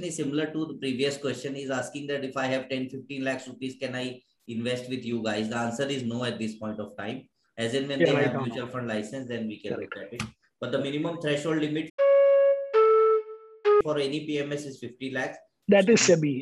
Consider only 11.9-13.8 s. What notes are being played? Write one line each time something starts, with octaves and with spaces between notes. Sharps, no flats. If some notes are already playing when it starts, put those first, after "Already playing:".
C#5
A4
G#4